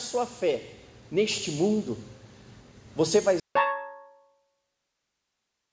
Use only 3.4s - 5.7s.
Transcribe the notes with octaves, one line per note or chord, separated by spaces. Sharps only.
C#5 A5 A#5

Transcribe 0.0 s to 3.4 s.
sua fé neste mundo, você vai